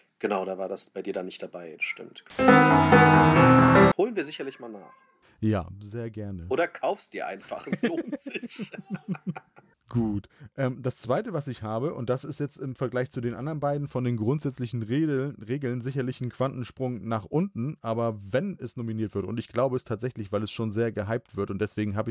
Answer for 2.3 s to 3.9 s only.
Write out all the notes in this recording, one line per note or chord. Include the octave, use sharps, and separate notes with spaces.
C4
D#3 B3
F#2
D#3 B3
E2
B2 C4
E2
G3